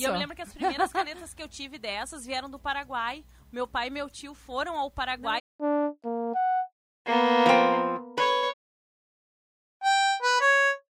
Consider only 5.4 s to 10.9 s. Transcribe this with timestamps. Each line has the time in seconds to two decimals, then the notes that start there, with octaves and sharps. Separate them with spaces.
5.61 D4
6.05 A#3
6.34 F#5
7.06 A#3 B3
7.46 F3 C4
8.17 B4 C#5
9.84 G5
10.23 B4
10.41 C#5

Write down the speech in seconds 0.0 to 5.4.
E eu me lembro que as primeiras canetas que eu tive dessas vieram do Paraguai. Meu pai e meu tio foram ao Paraguai.